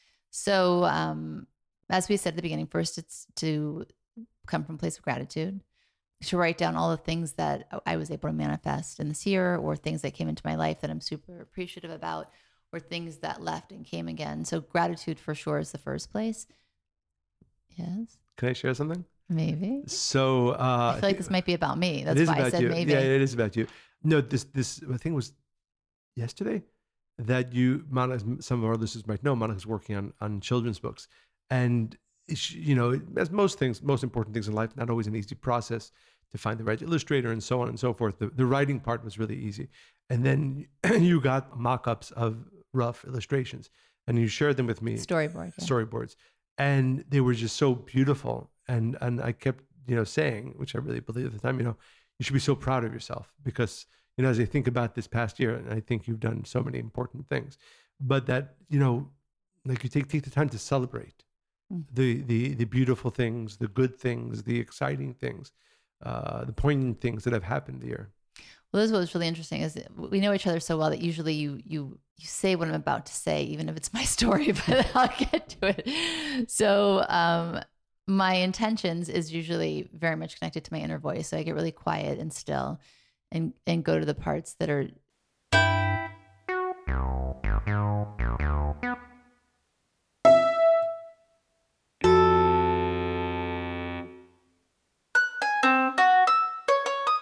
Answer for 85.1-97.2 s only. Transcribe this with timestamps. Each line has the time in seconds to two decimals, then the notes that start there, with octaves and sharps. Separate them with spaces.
85.53 G2 E4 G5
86.49 F#4
86.87 C2
87.44 G#1
87.67 G#2
88.19 A#1
88.40 D2
88.83 B3
90.25 E5
92.04 F2 F#4 A4
95.15 F#6
95.42 G#5
95.63 C4
95.98 F#4
96.27 E6
96.68 C#5
96.86 C#5
97.07 D#6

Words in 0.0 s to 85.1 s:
So, um, as we said at the beginning, first it's to come from a place of gratitude, to write down all the things that I was able to manifest in this year, or things that came into my life that I'm super appreciative about, or things that left and came again. So, gratitude for sure is the first place. Yes. Can I share something? Maybe. So uh, I feel like this might be about me. That's why I said you. maybe. Yeah, it is about you. No, this this I think was yesterday that you, Monica, some of our listeners might know, Monica's working on on children's books, and you know, as most things, most important things in life, not always an easy process to find the right illustrator and so on and so forth. The, the writing part was really easy, and then you got mock-ups of rough illustrations, and you shared them with me. Storyboard. Yeah. Storyboards, and they were just so beautiful. And and I kept you know saying, which I really believed at the time, you know, you should be so proud of yourself because you know, as I think about this past year, and I think you've done so many important things, but that, you know, like you take take the time to celebrate Mm. the the the beautiful things, the good things, the exciting things, uh, the poignant things that have happened here. Well, this is what was really interesting is we know each other so well that usually you you you say what I'm about to say, even if it's my story, but I'll get to it. So um, my intentions is usually very much connected to my inner voice. So I get really quiet and still, and and go to the parts that are